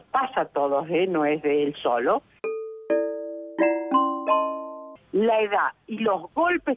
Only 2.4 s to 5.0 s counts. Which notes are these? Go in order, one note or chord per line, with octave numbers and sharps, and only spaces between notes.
A4
E4 A4 D5
E4 F4 D5 F#5 A#5
C#4 C6
A#4 D#5 A5 C6